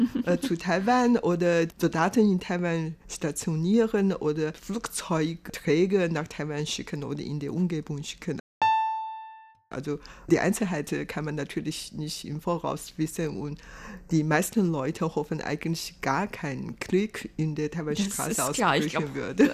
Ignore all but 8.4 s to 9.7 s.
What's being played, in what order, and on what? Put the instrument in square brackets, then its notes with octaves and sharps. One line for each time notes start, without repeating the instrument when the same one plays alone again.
[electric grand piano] A5